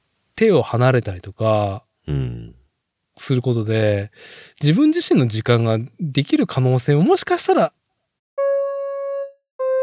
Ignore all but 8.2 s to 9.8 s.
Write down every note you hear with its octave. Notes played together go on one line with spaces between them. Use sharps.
C#5
C5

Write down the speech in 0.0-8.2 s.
手を離れたりとか、うん。することで、自分自身の時間ができる可能性ももしかしたら